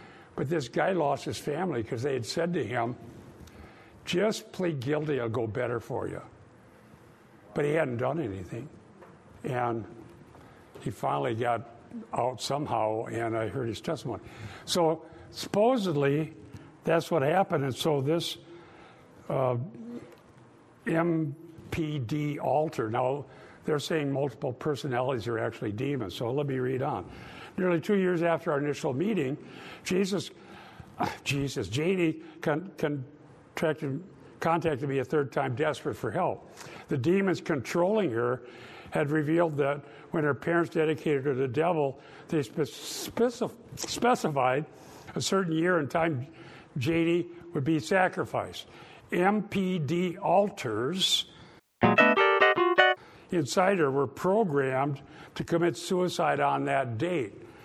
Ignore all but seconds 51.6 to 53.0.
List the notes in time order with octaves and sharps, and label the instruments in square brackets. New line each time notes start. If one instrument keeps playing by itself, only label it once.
[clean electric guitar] A#2 F#3 G#3
A3 B3 D4 B4 D#5 E5
G4 A4 A#4 D5
G4 A4 C5 D#5 F#5
D3 F4 F#4
F#4 D5 D#5 F#5